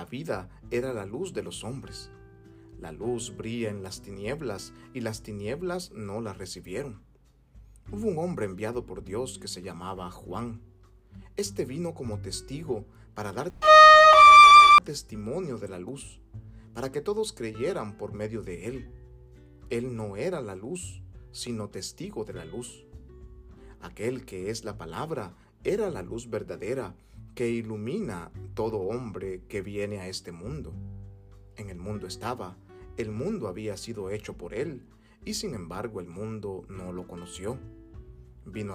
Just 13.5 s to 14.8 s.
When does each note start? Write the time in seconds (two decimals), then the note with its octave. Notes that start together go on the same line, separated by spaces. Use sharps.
13.65 D#5
14.16 D6